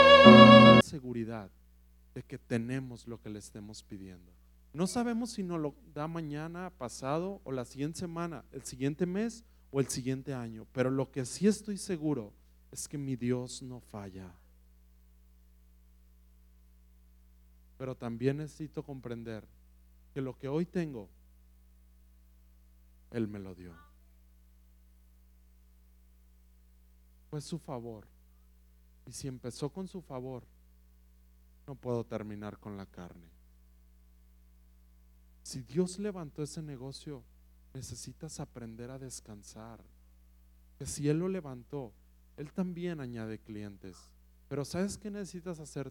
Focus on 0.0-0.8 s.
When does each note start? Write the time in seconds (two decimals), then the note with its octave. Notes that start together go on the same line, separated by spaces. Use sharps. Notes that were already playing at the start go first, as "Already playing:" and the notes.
Already playing: E2 C#5
0.24 B2 A3 C#4
0.65 E3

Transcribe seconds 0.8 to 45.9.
seguridad de que tenemos lo que le estemos pidiendo. No sabemos si nos lo da mañana, pasado o la siguiente semana, el siguiente mes o el siguiente año, pero lo que sí estoy seguro es que mi Dios no falla. Pero también necesito comprender que lo que hoy tengo, Él me lo dio. Fue su favor. Y si empezó con su favor, no puedo terminar con la carne. Si Dios levantó ese negocio, necesitas aprender a descansar. Que si Él lo levantó, Él también añade clientes. Pero ¿sabes qué necesitas hacer